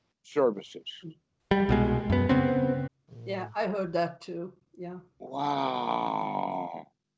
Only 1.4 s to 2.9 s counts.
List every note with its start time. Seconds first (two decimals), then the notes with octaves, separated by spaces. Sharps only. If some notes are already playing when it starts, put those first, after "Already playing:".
1.51 G3
1.69 C2 B2 G#3
2.10 F#2 B3
2.29 C#3 B3 C4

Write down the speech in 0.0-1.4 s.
services.